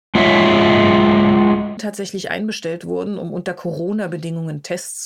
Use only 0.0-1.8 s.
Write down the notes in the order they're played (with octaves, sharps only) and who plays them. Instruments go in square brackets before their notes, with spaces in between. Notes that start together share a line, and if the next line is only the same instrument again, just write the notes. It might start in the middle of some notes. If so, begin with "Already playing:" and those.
[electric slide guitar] G#3 F4 F#4 C#5 E5